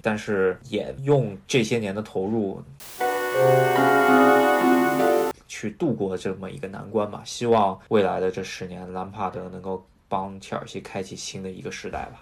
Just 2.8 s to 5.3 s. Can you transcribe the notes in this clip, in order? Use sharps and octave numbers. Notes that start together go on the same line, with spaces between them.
D4 F#4 B4 F#5
C3 G#4 C5
B2 C#4 G#4 F5 B5 F6 A#6
C4 E4 D5 D#6
D2 C4 F4
G4 A4 D5 F5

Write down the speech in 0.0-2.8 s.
但是也用这些年的投入。